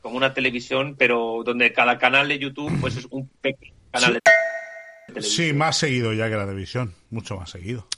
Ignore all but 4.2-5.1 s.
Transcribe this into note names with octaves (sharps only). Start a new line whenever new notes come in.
E5 F#6 A#6 C7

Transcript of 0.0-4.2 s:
Como una televisión, pero donde cada canal de YouTube pues es un pequeño canal de